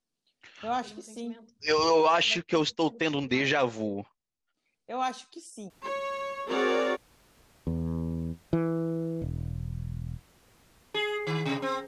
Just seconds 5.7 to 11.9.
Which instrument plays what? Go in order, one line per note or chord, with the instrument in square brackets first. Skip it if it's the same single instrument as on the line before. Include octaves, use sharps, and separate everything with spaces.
[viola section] C#5
C4 F#4 G#4 A#4 C#5 D5
[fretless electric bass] E2
E3
E1
[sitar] G#4
D#3
C3
C4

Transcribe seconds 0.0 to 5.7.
Eu acho Seria que um sim. Eu, eu acho que eu estou tendo um déjà vu. Eu acho que sim.